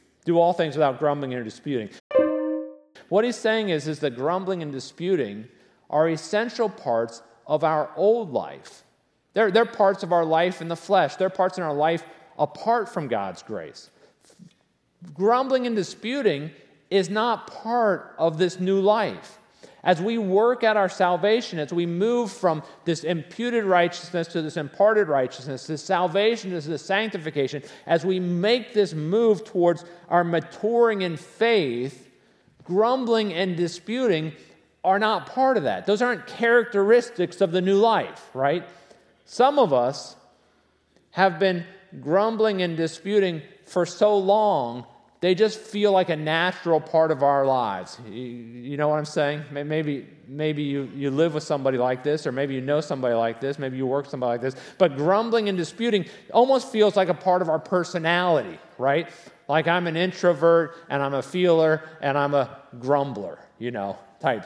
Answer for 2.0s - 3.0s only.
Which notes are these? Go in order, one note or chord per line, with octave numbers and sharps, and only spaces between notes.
D#4 C5 D5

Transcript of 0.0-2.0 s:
Do all things without grumbling or disputing.